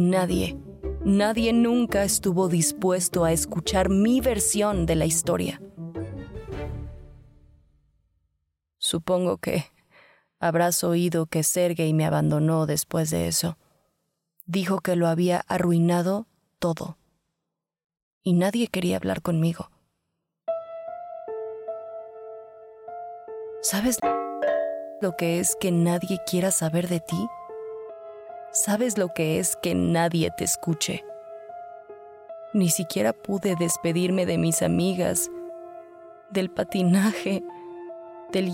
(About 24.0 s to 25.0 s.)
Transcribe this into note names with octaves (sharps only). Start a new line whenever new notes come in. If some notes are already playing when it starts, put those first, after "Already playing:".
D4 G4 A#4 F5
D5
E5